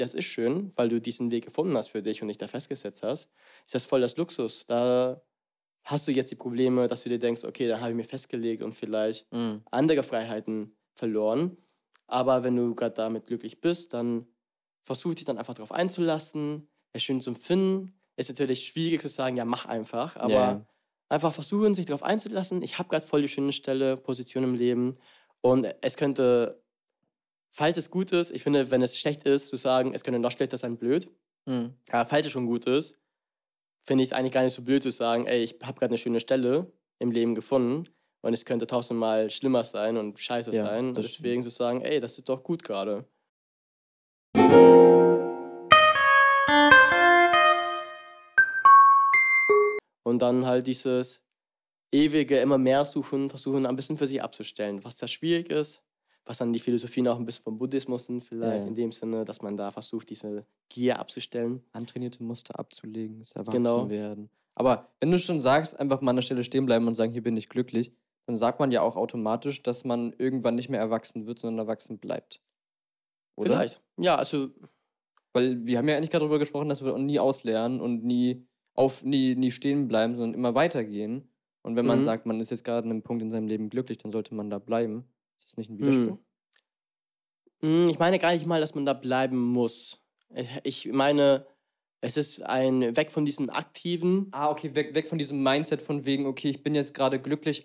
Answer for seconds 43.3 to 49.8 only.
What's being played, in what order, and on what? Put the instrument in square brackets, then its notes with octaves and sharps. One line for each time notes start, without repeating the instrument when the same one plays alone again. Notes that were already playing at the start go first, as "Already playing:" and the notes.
[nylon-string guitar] C4 F4 F#4 A4
F3 C4 C#4 D#4 G4 A#4
[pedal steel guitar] D#5
C#5
D4
C5
F4
D#5
[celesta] G6
C#6
C7
G#4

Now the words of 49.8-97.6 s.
Und dann halt dieses ewige immer mehr suchen, versuchen ein bisschen für sich abzustellen, was da schwierig ist, was dann die Philosophien auch ein bisschen vom Buddhismus sind vielleicht, Ja, in dem Sinne, dass man da versucht, diese Gier abzustellen. Antrainierte Muster abzulegen, das Genau. Erwachsenwerden. Aber wenn du schon sagst, einfach mal an der Stelle stehen bleiben und sagen, hier bin ich glücklich, dann sagt man ja auch automatisch, dass man irgendwann nicht mehr erwachsen wird, sondern erwachsen bleibt. Oder? Vielleicht. Ja, also Weil wir haben ja eigentlich gerade darüber gesprochen, dass wir nie auslernen und nie auf nie, nie stehen bleiben, sondern immer weitergehen. Und wenn man Mhm. sagt, man ist jetzt gerade an einem Punkt in seinem Leben glücklich, dann sollte man da bleiben. Ist das nicht ein Widerspruch? Mm, Ich meine gar nicht mal, dass man da bleiben muss. Ich meine, es ist ein Weg von diesem aktiven. Ah, okay, weg, weg von diesem Mindset von wegen, okay, ich bin jetzt gerade glücklich,